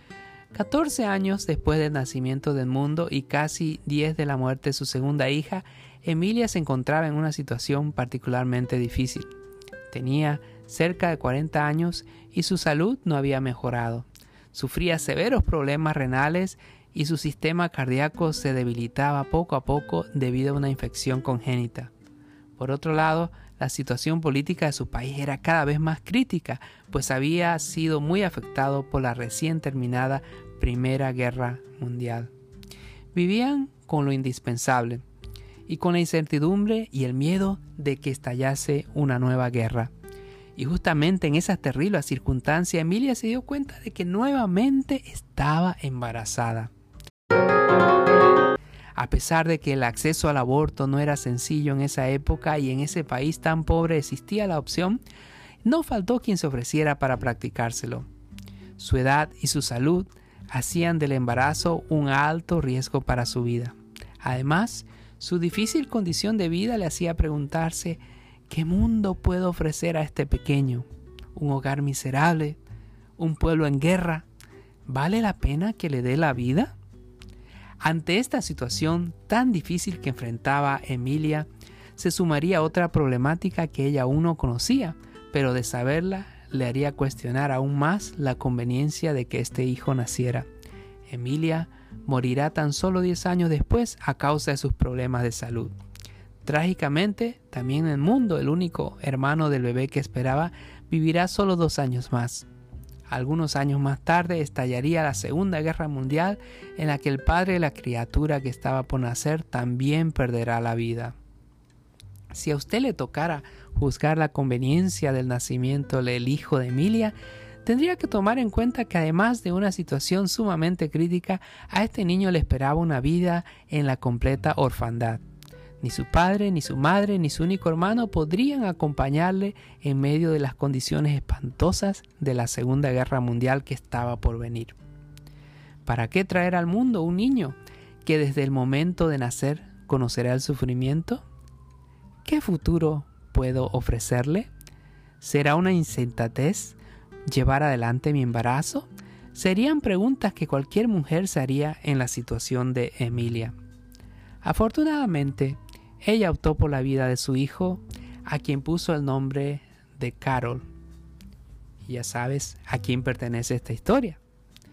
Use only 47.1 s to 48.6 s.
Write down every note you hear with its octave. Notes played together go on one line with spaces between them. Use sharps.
C3 F#3 A#4
G#4
C3 F#3 F4
F4
F#4
C3 F#3 G#4
F#4
D#4